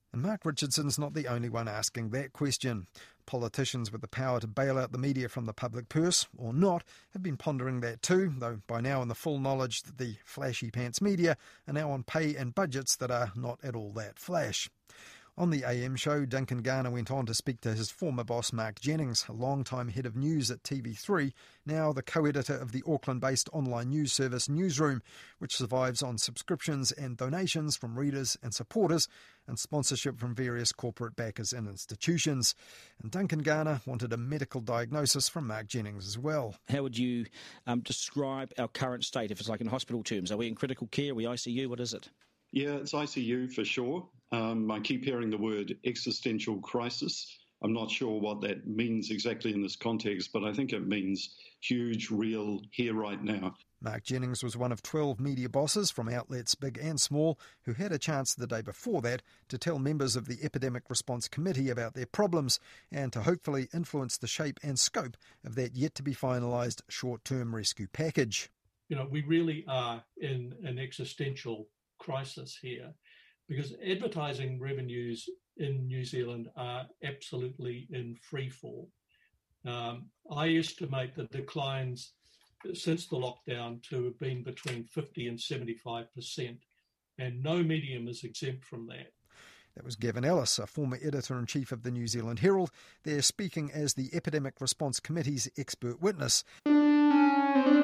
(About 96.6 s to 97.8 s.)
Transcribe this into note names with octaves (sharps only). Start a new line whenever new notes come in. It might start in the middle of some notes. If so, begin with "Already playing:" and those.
D4
C#4
C4
D4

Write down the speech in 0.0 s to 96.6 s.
And Mark Richardson's not the only one asking that question. Politicians with the power to bail out the media from the public purse, or not, have been pondering that too, though by now in the full knowledge that the flashy pants media are now on pay and budgets that are not at all that flash. On the AM show, Duncan Garner went on to speak to his former boss, Mark Jennings, a long-time head of news at TV3, now the co editor of the Auckland based online news service Newsroom, which survives on subscriptions and donations from readers and supporters and sponsorship from various corporate backers and institutions. And Duncan Garner wanted a medical diagnosis from Mark Jennings as well. How would you um, describe our current state if it's like in hospital terms? Are we in critical care? Are we ICU? What is it? Yeah, it's ICU for sure. Um, I keep hearing the word existential crisis. I'm not sure what that means exactly in this context, but I think it means huge, real, here right now. Mark Jennings was one of 12 media bosses from outlets big and small who had a chance the day before that to tell members of the Epidemic Response Committee about their problems and to hopefully influence the shape and scope of that yet to be finalised short term rescue package. You know, we really are in an existential crisis here because advertising revenues in New Zealand are absolutely in free fall. Um, I estimate the declines since the lockdown to have been between 50 and 75%, and no medium is exempt from that. That was Gavin Ellis, a former editor in chief of the New Zealand Herald, there speaking as the Epidemic Response Committee's expert witness,